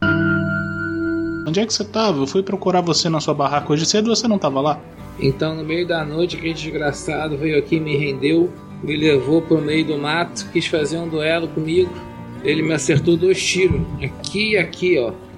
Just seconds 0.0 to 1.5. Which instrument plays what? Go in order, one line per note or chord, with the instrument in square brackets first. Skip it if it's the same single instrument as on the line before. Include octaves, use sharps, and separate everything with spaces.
[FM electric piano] G2 D#3 E4 F6 F#6